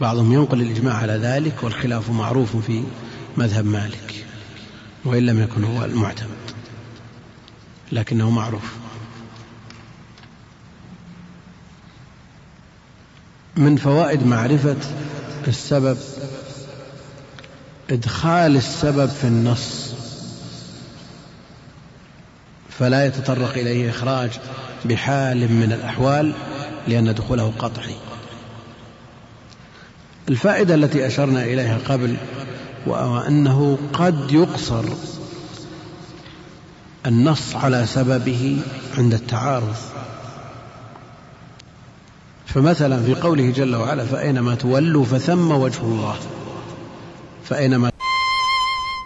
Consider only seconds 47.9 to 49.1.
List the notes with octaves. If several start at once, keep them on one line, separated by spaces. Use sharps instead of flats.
C6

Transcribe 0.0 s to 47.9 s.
بعضهم ينقل الإجماع على ذلك والخلاف معروف في مذهب مالك وإن لم يكن هو المعتمد لكنه معروف. من فوائد معرفة السبب إدخال السبب في النص فلا يتطرق إليه إخراج بحال من الأحوال لأن دخوله قطعي الفائدة التي أشرنا إليها قبل وأنه قد يقصر النص على سببه عند التعارض. فمثلا في قوله جل وعلا فأينما تولوا فثم وجه الله. فأينما